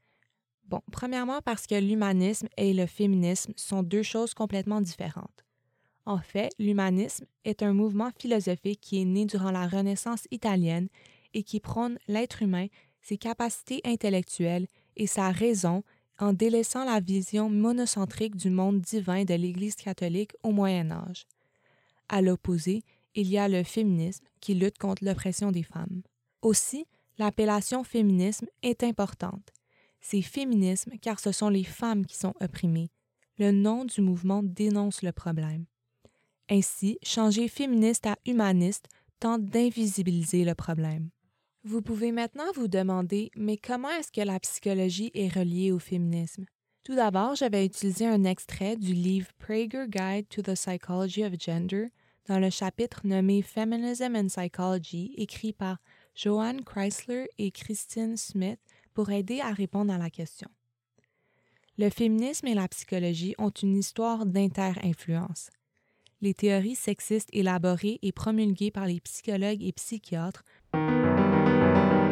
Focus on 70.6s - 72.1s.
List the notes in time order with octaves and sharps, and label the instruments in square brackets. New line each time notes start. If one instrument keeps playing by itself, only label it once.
[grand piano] D#3
B3
F#2
G3
D#3
B3
F#2
G3
D#3